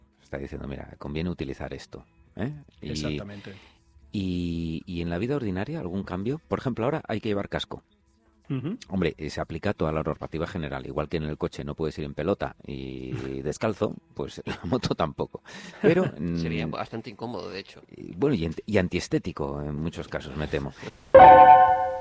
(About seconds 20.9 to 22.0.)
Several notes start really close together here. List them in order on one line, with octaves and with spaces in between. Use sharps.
C5 F#5 A5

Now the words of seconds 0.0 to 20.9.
Se está diciendo, mira, conviene utilizar esto. ¿eh? Y, Exactamente. Y, y en la vida ordinaria, algún cambio. Por ejemplo, ahora hay que llevar casco. Uh -huh. Hombre, se aplica toda la normativa general. Igual que en el coche no puedes ir en pelota y descalzo, pues en la moto tampoco. Pero sería bastante incómodo, de hecho. Y, bueno, y, y, antiestético en muchos casos, me temo.